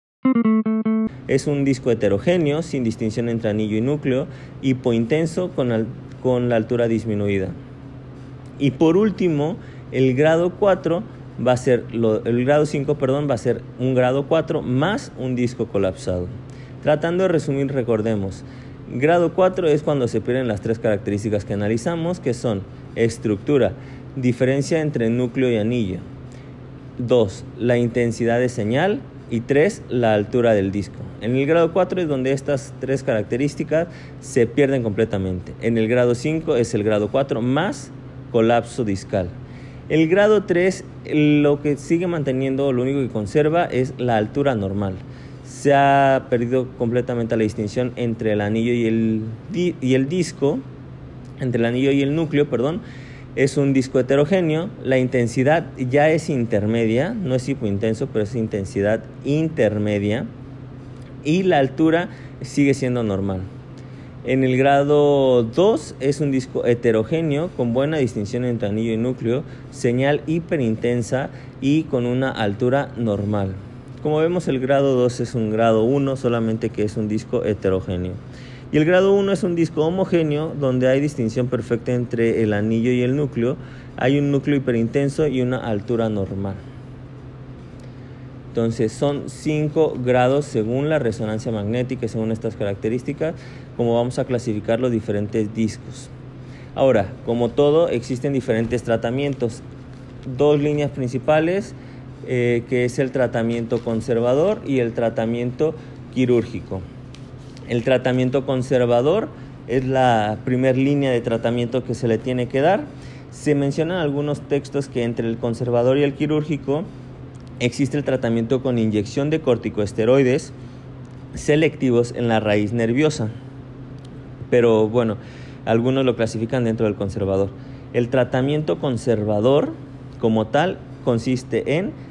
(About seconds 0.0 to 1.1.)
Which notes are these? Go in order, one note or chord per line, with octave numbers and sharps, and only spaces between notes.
C4
A#3
A3
A3
A3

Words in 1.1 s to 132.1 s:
es un disco heterogéneo, sin distinción entre anillo y núcleo, hipointenso con, con la altura disminuida. Y por último, el grado 4 va a ser, el grado 5, perdón, va a ser un grado 4 más un disco colapsado. Tratando de resumir, recordemos, grado 4 es cuando se pierden las tres características que analizamos, que son estructura, diferencia entre núcleo y anillo. 2. La intensidad de señal y 3. La altura del disco. En el grado 4 es donde estas tres características se pierden completamente. En el grado 5 es el grado 4 más colapso discal. El grado 3 lo que sigue manteniendo, lo único que conserva es la altura normal. Se ha perdido completamente la distinción entre el anillo y el, y el disco, entre el anillo y el núcleo, perdón, es un disco heterogéneo, la intensidad ya es intermedia, no es hipointenso, pero es intensidad intermedia y la altura sigue siendo normal. En el grado 2 es un disco heterogéneo con buena distinción entre anillo y núcleo, señal hiperintensa y con una altura normal. Como vemos el grado 2 es un grado 1, solamente que es un disco heterogéneo. Y el grado 1 es un disco homogéneo donde hay distinción perfecta entre el anillo y el núcleo. Hay un núcleo hiperintenso y una altura normal. Entonces son 5 grados según la resonancia magnética y según estas características, como vamos a clasificar los diferentes discos. Ahora, como todo, existen diferentes tratamientos. Dos líneas principales, eh, que es el tratamiento conservador y el tratamiento quirúrgico. El tratamiento conservador es la primera línea de tratamiento que se le tiene que dar. Se mencionan algunos textos que entre el conservador y el quirúrgico existe el tratamiento con inyección de corticoesteroides selectivos en la raíz nerviosa. Pero bueno, algunos lo clasifican dentro del conservador. El tratamiento conservador como tal consiste en